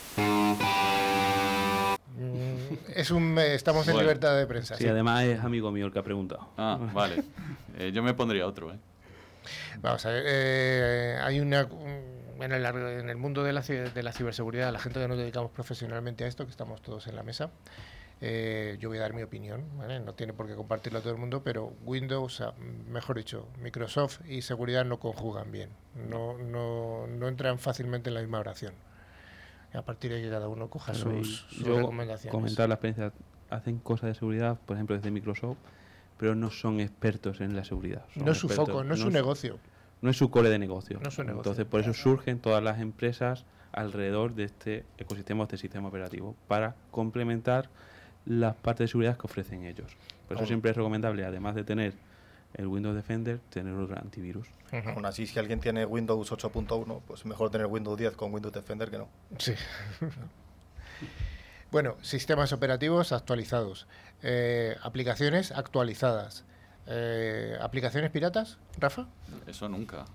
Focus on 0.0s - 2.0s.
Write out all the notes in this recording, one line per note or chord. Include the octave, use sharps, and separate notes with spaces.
G#2
G4 B4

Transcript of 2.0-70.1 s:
Mm, es un, eh, estamos en libertad de prensa. Sí, sí. además es amigo mío el que ha preguntado. Ah, vale. Eh, yo me pondría otro, ¿eh? Vamos a ver, eh, hay una un- en el, en el mundo de la, de la ciberseguridad, la gente que nos dedicamos profesionalmente a esto, que estamos todos en la mesa, eh, yo voy a dar mi opinión, ¿vale? no tiene por qué compartirlo todo el mundo, pero Windows, mejor dicho, Microsoft y seguridad no conjugan bien, no, no, no entran fácilmente en la misma oración. A partir de que cada uno coja sus, sus yo recomendaciones. comentar la experiencia, hacen cosas de seguridad, por ejemplo, desde Microsoft, pero no son expertos en la seguridad. No es su expertos- foco, no es su negocio. No es su core de negocio. No es su negocio. Entonces, por eso surgen todas las empresas alrededor de este ecosistema, este sistema operativo, para complementar las partes de seguridad que ofrecen ellos. Por eso siempre es recomendable, además de tener el Windows Defender, tener otro antivirus. Ujú. Aún así, si alguien tiene Windows 8.1, pues mejor tener Windows 10 con Windows Defender que no. Sí. bueno, sistemas operativos actualizados, eh, aplicaciones actualizadas, eh, aplicaciones piratas, Rafa. Eso nunca.